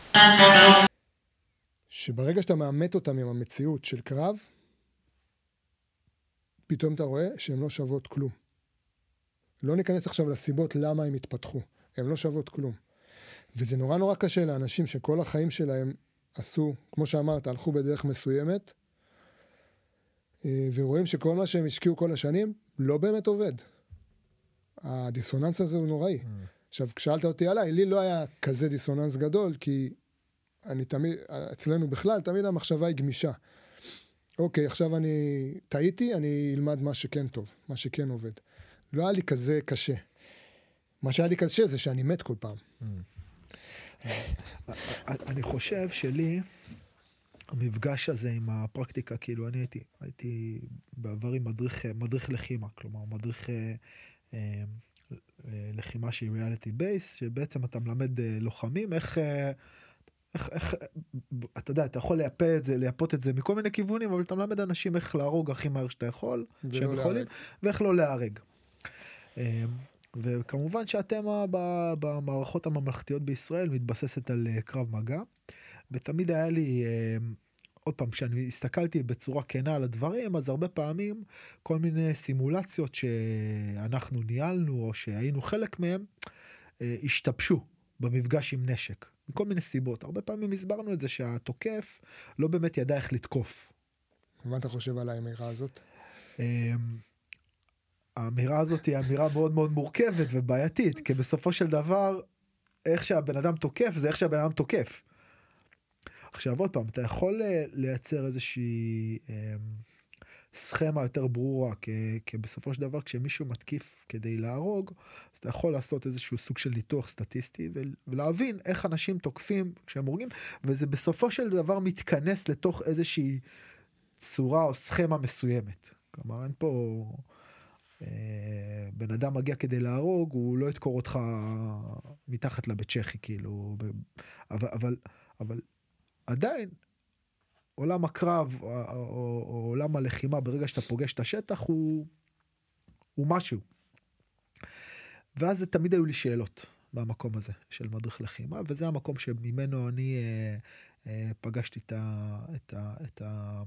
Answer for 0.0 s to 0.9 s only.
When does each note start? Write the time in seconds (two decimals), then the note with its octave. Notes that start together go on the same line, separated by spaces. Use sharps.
0.16 G#3
0.39 G3
0.55 F#3
0.63 G3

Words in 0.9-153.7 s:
שברגע שאתה מאמת אותם עם המציאות של קרב, פתאום אתה רואה שהן לא שוות כלום. לא ניכנס עכשיו לסיבות למה הם התפתחו, הן לא שוות כלום. וזה נורא נורא קשה לאנשים שכל החיים שלהם עשו, כמו שאמרת, הלכו בדרך מסוימת, אה, ורואים שכל מה שהם השקיעו כל השנים לא באמת עובד. הדיסוננס הזה הוא נוראי. Mm. עכשיו, כשאלת אותי עליי, לי לא היה כזה דיסוננס גדול, כי אני תמיד, אצלנו בכלל, תמיד המחשבה היא גמישה. אוקיי, עכשיו אני טעיתי, אני אלמד מה שכן טוב, מה שכן עובד. לא היה לי כזה קשה. מה שהיה לי קשה זה שאני מת כל פעם. אני חושב שלי, המפגש הזה עם הפרקטיקה, כאילו אני הייתי, הייתי בעבר עם מדריך, מדריך לחימה, כלומר מדריך אה, אה, לחימה שהיא ריאליטי בייס, שבעצם אתה מלמד אה, לוחמים איך... אה, איך, איך, אתה יודע, אתה יכול לייפה את זה, לייפות את זה מכל מיני כיוונים, אבל אתה מלמד אנשים איך להרוג הכי מהר שאתה יכול, שהם יכולים, ואיך לא להרג. אה, וכמובן שהתמה במערכות הממלכתיות בישראל מתבססת על אה, קרב מגע, ותמיד היה לי, אה, עוד פעם, כשאני הסתכלתי בצורה כנה על הדברים, אז הרבה פעמים כל מיני סימולציות שאנחנו ניהלנו או שהיינו חלק מהם, השתבשו במפגש עם נשק. מכל מיני סיבות. הרבה פעמים הסברנו את זה שהתוקף לא באמת ידע איך לתקוף. מה אתה חושב על האמירה הזאת? אמ, האמירה הזאת היא אמירה מאוד מאוד מורכבת ובעייתית, כי בסופו של דבר, איך שהבן אדם תוקף זה איך שהבן אדם תוקף. עכשיו עוד פעם, אתה יכול אה, לייצר איזושהי... אמ, סכמה יותר ברורה כי, כי בסופו של דבר כשמישהו מתקיף כדי להרוג אז אתה יכול לעשות איזשהו סוג של ניתוח סטטיסטי ולהבין איך אנשים תוקפים כשהם הורגים וזה בסופו של דבר מתכנס לתוך איזושהי צורה או סכמה מסוימת. כלומר אין פה אה, בן אדם מגיע כדי להרוג הוא לא ידקור אותך מתחת לבית צ'כי כאילו אבל אבל אבל עדיין עולם הקרב או, או, או עולם הלחימה ברגע שאתה פוגש את השטח הוא, הוא משהו. ואז תמיד היו לי שאלות מהמקום הזה של מדריך לחימה וזה המקום שממנו אני אה, אה, פגשתי את, ה, את, ה, את